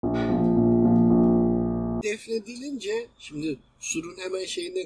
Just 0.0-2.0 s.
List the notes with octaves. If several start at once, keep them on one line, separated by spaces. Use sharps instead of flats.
A#1
A#2 F3
A#1
A#2 F3
A#1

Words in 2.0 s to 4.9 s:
defnedilince şimdi surun hemen şeyinde